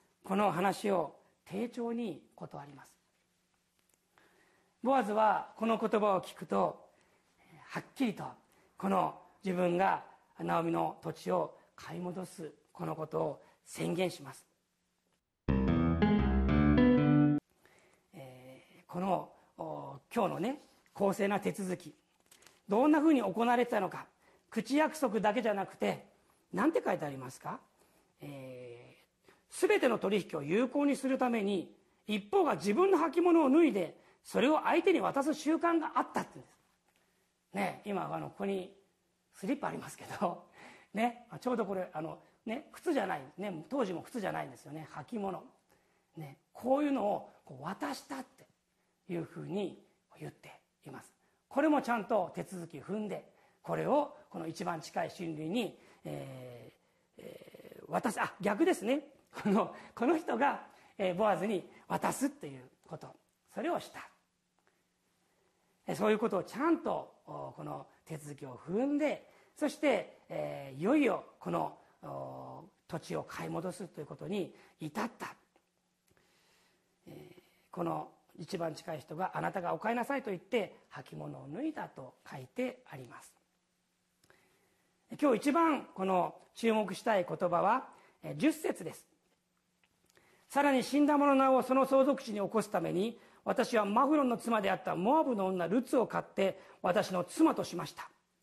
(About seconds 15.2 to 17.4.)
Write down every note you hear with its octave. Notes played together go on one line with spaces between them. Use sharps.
C2
E2
G#3
C2
D2
B3
D3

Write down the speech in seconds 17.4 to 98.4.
えーこの今日のね公正な手続きどんなふうに行われてたのか。口約束だけじゃなくて何て書いてありますか、えー、全ての取引を有効にするために一方が自分の履物を脱いでそれを相手に渡す習慣があったって言うんです。ね今あのここにスリッパありますけど、ね、ちょうどこれあの、ね、靴じゃない、ね、当時も靴じゃないんですよね履物、ね、こういうのをこう渡したっていうふうに言っています。これもちゃんと手続き踏んでこれをこの一番近い親類に、えーえー渡す。あ逆ですね。このこの人がえボアズに渡すということ。それをした。そういうことをちゃんとこの手続きを踏んでそして、えいよいよこの土地を買い戻すということに至った、えこの一番近い人が「あなたがお買いなさい」と言って履物を脱いだと書いてあります。今日一番この注目したい言葉は10節です。さらに死んだ者の名をその相続地に起こすために私はマフロンの妻であったモアブの女ルツを買って私の妻としました。